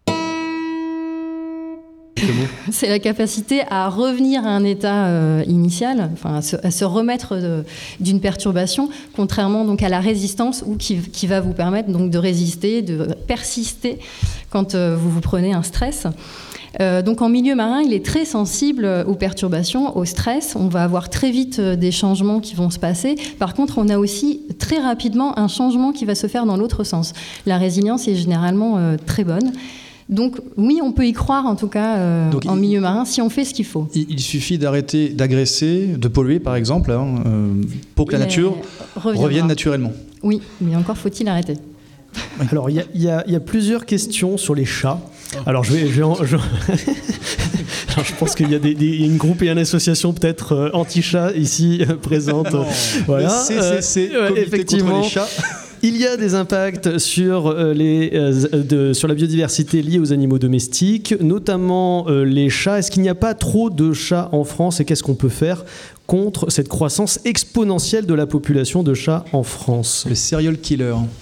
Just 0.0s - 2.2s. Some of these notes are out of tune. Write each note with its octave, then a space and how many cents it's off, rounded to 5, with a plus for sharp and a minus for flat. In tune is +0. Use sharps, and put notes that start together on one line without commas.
E4 -30